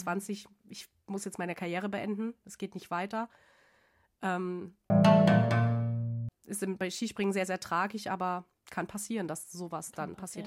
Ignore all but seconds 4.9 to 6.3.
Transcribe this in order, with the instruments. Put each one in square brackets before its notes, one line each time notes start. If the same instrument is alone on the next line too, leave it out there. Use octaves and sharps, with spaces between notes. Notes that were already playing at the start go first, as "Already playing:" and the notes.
Already playing: [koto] A2 F3 [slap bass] E3 G3
[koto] A3
A#2
A#2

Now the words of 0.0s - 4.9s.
20, ich muss jetzt meine Karriere beenden, es geht nicht weiter. Ähm,